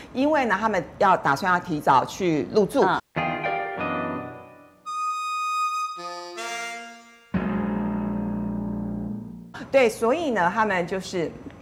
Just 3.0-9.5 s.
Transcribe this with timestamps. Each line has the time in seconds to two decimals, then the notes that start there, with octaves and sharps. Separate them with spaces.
3.16 E2 D#3 F4 G#4 G5
3.44 G4 A#4 D5 F5 G5
3.77 F#2 B2 E3 G#3 D4 D#5
4.87 D#6
5.98 F3
6.37 A#3 F5
7.34 A#1 F#3 G#3